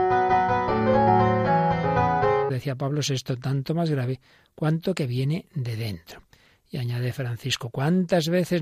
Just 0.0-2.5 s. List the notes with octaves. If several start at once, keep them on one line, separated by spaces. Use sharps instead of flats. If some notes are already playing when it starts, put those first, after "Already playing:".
Already playing: F#3
B3 B4
F#3 B3 B4
B3 B4
A2 D4 D5
C5
C#4 C#5
F#3
C4 C5
E3 C#4 C#5
C4 C5
C#3
B3 B4
C#3 C4 C5